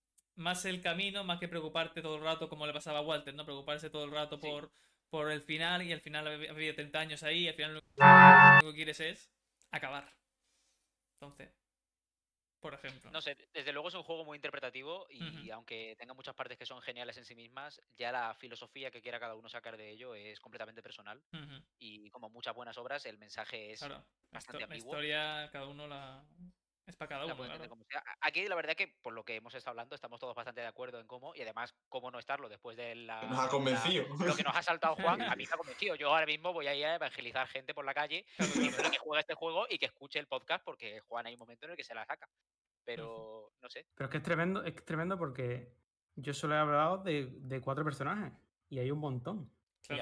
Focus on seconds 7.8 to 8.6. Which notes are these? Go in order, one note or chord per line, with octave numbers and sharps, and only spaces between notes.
C#3 F#3 A5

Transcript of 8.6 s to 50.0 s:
único que quieres es acabar. Entonces, por ejemplo. No sé, desde luego es un juego muy interpretativo y aunque tenga muchas partes que son geniales en sí mismas, ya la filosofía que quiera cada uno sacar de ello es completamente personal y como muchas buenas obras el mensaje es claro. La, bastante la historia, cada uno la. Es para cada uno, claro. como sea. Aquí la verdad que por lo que hemos estado hablando estamos todos bastante de acuerdo en cómo y además cómo no estarlo después de la Nos ha la- convencido. lo que nos ha saltado Juan, a mí me ha convencido. Yo ahora mismo voy a ir a evangelizar gente por la calle que juegue este juego y que escuche el podcast porque Juan hay un momento en el que se la saca. Pero no sé. Pero es que es tremendo, es tremendo porque yo solo he hablado de, de cuatro personajes y hay un montón. Claro.